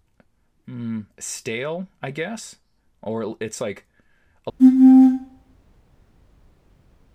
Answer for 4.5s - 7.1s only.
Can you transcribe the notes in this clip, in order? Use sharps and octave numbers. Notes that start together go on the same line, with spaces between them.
C4
C4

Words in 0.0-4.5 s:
mm, stale i guess or it's like a